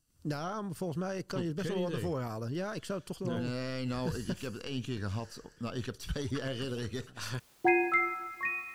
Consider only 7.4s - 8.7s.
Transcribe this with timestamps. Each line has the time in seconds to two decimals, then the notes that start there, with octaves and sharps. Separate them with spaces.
7.64 F4 F#5 A#5 G#6 C7 D#7
7.92 E6 C7
8.41 C#6 A#6 D#7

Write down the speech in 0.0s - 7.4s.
Nou, volgens mij kan je het best wel wat ervoor halen. Ja, ik zou het toch wel... Nee, nou, ik, ik, heb het één keer gehad. Nou, ik heb twee herinneringen.